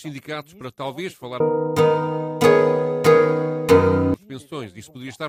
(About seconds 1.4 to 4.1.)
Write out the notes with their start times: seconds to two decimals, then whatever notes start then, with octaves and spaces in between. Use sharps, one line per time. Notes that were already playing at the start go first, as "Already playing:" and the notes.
Already playing: D#3 B3 D#4
1.76 D#3 B3 D#4
2.41 D#3 B3 G#4 C#5
3.04 D#3 B3 G#4 C#5
3.69 F#2 D#3 B3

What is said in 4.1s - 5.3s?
de pensões. Isso poderia estar